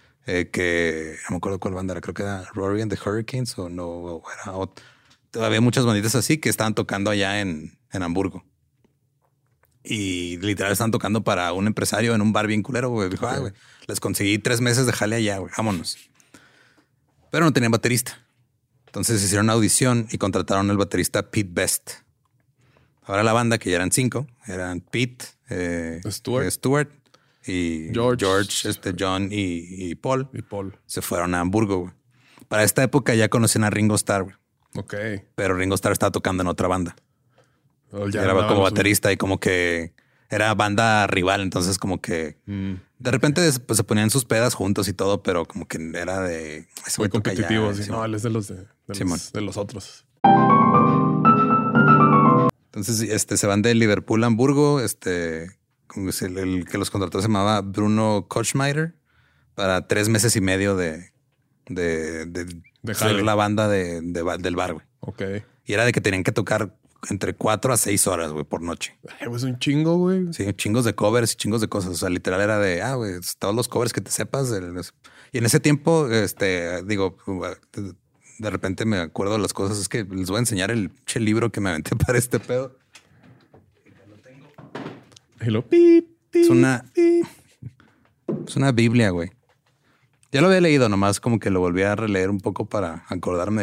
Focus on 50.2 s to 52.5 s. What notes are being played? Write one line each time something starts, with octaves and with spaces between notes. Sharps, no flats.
C3 E3 G3 G5
C6
C#6
C6
C3 D#3 G3 C4 D6
B2 G#3 C4 E6
E6
D3 G3 C4 F6
E6
D6
C#6
C3 E3 G3 B3 C6